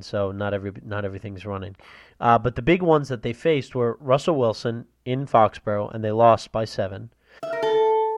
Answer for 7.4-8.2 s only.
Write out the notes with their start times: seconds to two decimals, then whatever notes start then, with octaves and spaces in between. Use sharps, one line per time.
7.43 E5
7.53 A#4
7.63 A4